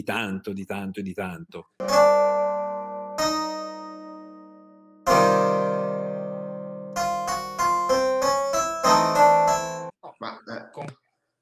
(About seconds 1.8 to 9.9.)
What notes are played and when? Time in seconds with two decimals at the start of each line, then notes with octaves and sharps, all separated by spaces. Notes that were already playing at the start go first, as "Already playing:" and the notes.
Already playing: A#2 G3 C4
1.88 C#4
1.93 D4
3.18 D#4
5.07 C3 D#3 G3 F4
6.96 F4
7.28 F#4
7.59 F4
7.89 C4
8.22 C#4
8.53 E4
8.84 E3 A3 C4 D#4
9.15 D4
9.48 E4